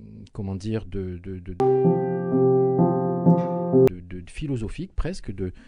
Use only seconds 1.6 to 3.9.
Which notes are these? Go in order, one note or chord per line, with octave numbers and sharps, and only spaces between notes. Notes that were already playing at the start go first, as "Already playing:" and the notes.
Already playing: C3 G4
F3
C3
F3
F3
C3